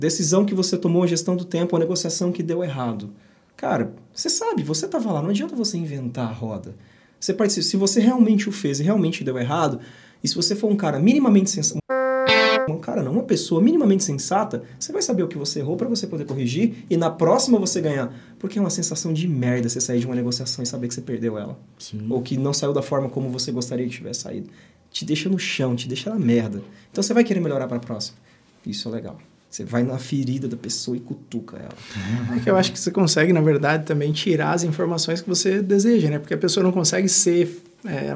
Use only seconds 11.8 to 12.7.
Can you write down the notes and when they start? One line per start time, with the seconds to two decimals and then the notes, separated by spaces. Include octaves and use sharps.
11.90 C4
12.28 A3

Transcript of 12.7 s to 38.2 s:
um cara não, uma pessoa minimamente sensata, você vai saber o que você errou para você poder corrigir e na próxima você ganhar. Porque é uma sensação de merda você sair de uma negociação e saber que você perdeu ela. Sim. Ou que não saiu da forma como você gostaria que tivesse saído. Te deixa no chão, te deixa na merda. Então você vai querer melhorar para a próxima. Isso é legal. Você vai na ferida da pessoa e cutuca ela. É que eu acho que você consegue, na verdade, também tirar as informações que você deseja, né? Porque a pessoa não consegue ser é,